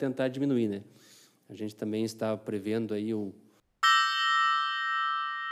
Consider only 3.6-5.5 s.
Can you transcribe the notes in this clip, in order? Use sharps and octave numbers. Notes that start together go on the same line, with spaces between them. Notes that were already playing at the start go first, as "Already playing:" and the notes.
D6 E6 G6 A#6 G7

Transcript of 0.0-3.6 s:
tentar diminuir. Né? A gente também está prevendo aí o,